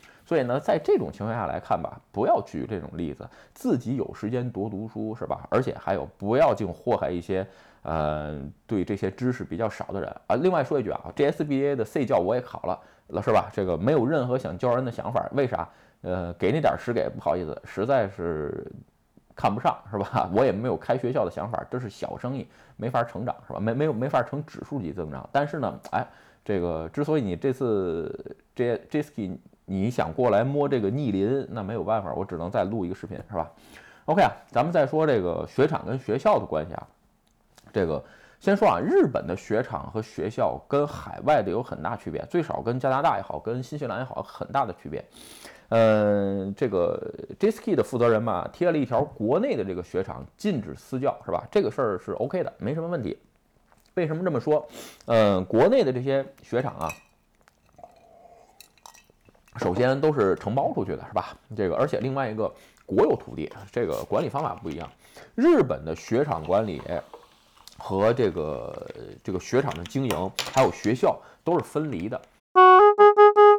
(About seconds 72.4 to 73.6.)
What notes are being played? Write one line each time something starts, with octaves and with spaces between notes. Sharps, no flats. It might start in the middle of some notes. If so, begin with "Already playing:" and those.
F#4
G#4
G#4
G#4
G#4